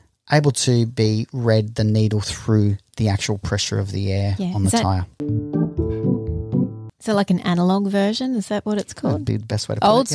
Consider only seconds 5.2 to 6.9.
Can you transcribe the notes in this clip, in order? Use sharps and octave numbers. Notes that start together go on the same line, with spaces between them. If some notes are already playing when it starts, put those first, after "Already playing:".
Already playing: D3
A2
E3 A3 D4 G4
D#2 A2
C#3 F#3 B3
D#2
C#3 F#3 B3